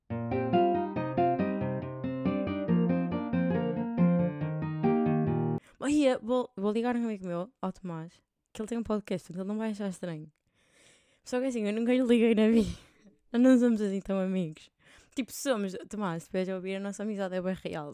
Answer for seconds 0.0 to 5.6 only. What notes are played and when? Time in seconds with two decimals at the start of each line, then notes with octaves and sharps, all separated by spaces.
0.10 A#2
0.31 C4 G4 G5
0.53 G3 F4 F5
0.74 D#4
0.96 C3 D#4 D#5
1.17 C4 F4 F5
1.39 G3 D#4 D#5
1.61 C3
1.82 C3
2.04 C4
2.25 G3 D4 D5
2.47 D4 D#4 D5
2.68 F3 A#3 A#4
2.89 C4 D#4 C5
3.11 A#3 D4 D5
3.33 F3 C4 C5
3.50 G#4
3.54 D3 A#3 A#4
3.76 A#3
3.97 F3 C4 C5
4.19 D3
4.41 D#3
4.62 D#4
4.83 A#3 G4 G5
5.06 D#3
5.27 A#2